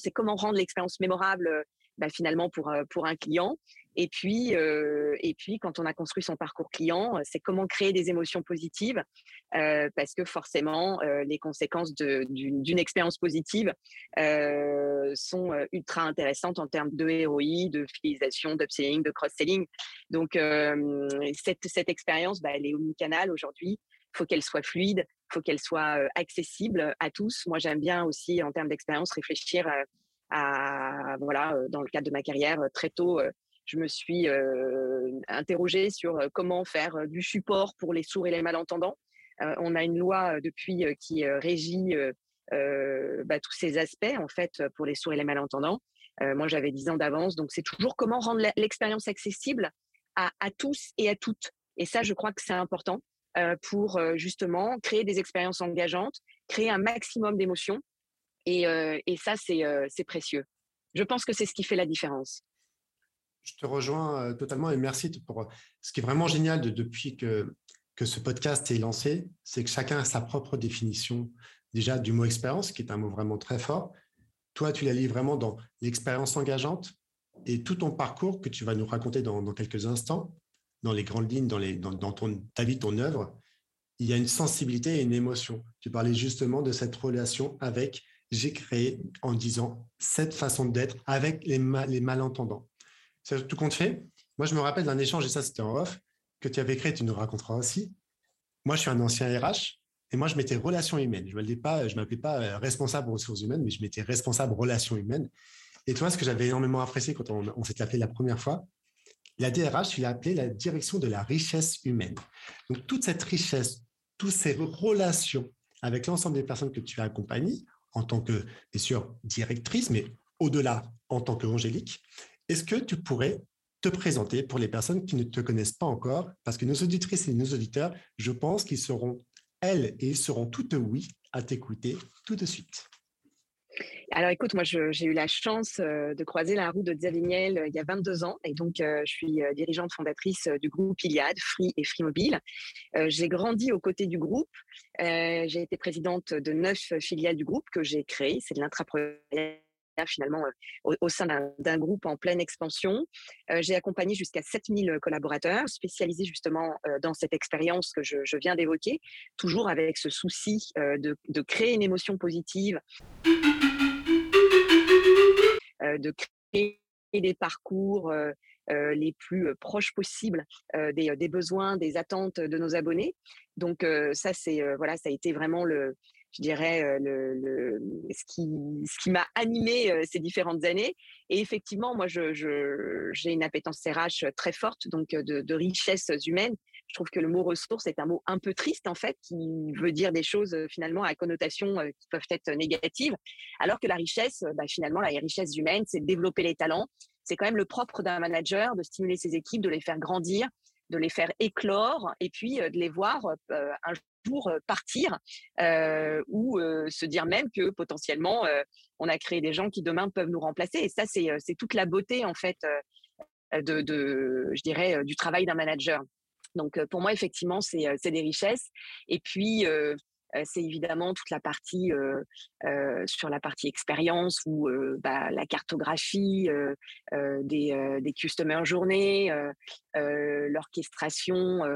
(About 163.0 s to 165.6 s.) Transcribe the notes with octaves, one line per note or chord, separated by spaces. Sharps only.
E4
D4
C#4
C#4
E4
G4
F#4
E4
F#4
F#4
G4
G4
A4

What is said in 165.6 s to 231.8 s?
de créer des parcours euh, euh, les plus proches possibles euh, des, des, besoins, des attentes de nos abonnés. Donc ça, c'est voilà, ça a été vraiment le, je dirais, euh, le, ce qui, ce qui m'a animé euh, ces différentes années. Et effectivement, moi, je, j'ai une appétence RH très forte, donc euh, de, de richesse humaine. Je trouve que le mot ressource est un mot un peu triste, en fait, qui veut dire des choses finalement à connotation qui peuvent être négatives, alors que la richesse, bah, finalement, la richesse humaine, c'est développer les talents. C'est quand même le propre d'un manager de stimuler ses équipes, de les faire grandir, de les faire éclore et puis de les voir un pour euh, partir euh, ou euh, se dire même que potentiellement on a créé des gens qui demain peuvent nous remplacer. Et ça, c'est toute la beauté en fait de, de je dirais du travail d'un manager. Donc pour moi effectivement c'est des richesses. Et puis c'est évidemment toute la partie euh, euh, sur la partie expérience ou bah, la cartographie des, des customer journées, l'orchestration.